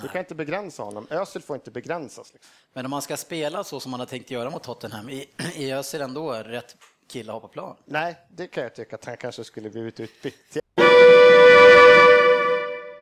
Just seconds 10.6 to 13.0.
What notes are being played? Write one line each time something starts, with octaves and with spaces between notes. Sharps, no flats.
B4 D5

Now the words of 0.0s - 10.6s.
Du kan inte begränsa honom. Özil får inte begränsas. Liksom. Men om man ska spela så som man har tänkt göra mot Tottenham, är Özil ändå rätt kille att hoppa plan? Nej, det kan jag tycka att han kanske skulle blivit utbytt.